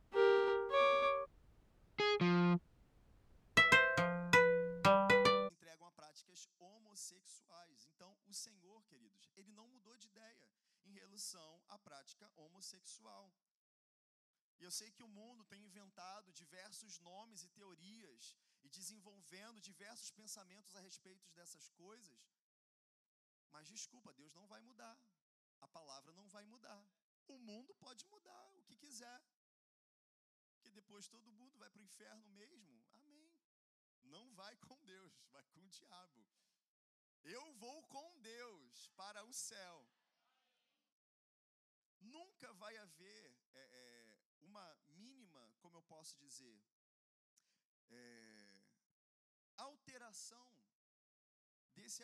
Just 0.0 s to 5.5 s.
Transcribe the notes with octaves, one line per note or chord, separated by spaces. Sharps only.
G4 A#4
C#5 D6
G#4
F3
E5
C5
F3
B4
G3
B4
D5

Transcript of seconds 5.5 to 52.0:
entregam a práticas homossexuais. Então, o Senhor, queridos, ele não mudou de ideia em relação à prática homossexual. E eu sei que o mundo tem inventado diversos nomes e teorias e desenvolvendo diversos pensamentos a respeito dessas coisas. Mas desculpa, Deus não vai mudar a palavra não vai mudar. O mundo pode mudar o que quiser. Que depois todo mundo vai para o inferno mesmo. Amém. Não vai com Deus, vai com o diabo. Eu vou com Deus para o céu. Nunca vai haver é, é, uma mínima, como eu posso dizer, é, alteração desse